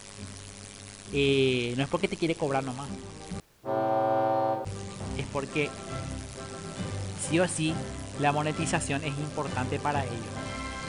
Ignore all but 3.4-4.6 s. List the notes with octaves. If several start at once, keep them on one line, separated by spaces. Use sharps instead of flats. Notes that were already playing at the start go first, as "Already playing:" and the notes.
A2 C3